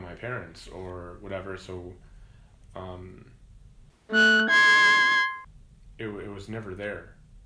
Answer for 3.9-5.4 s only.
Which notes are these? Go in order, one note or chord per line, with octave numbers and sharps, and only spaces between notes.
A3 F#6
C6 G#6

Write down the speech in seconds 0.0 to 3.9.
my parents or whatever. So um,